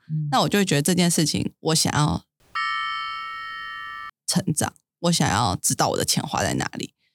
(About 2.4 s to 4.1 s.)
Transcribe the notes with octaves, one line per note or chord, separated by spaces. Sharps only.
D6 E6 A6 A#6 C#7 G7